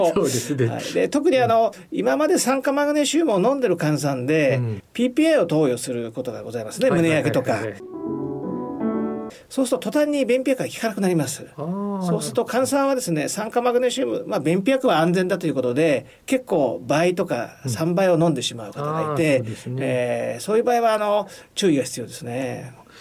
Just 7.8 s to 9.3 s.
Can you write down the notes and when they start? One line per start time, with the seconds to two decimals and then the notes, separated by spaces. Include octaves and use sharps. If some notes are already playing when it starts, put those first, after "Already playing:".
Already playing: F#4
7.93 E4 G4
8.06 C#3
8.18 D4 F#4
8.42 F#3 B3 D4
8.68 C#4 E4
8.80 A3
8.93 D4 F#4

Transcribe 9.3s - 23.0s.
そうすると途端に便秘薬が効かなくなりますそうすると患者さんはですね酸化マグネシウム、まあ、便秘薬は安全だということで結構倍とか3倍を飲んでしまう方がいて、うん、そえー、そういう場合はあの注意が必要ですね。